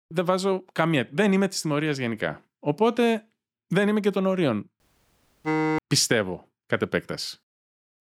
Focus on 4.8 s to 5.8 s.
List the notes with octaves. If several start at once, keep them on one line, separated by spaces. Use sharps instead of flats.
D#3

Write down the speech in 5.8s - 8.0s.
Πιστεύω κατ' επέκταση.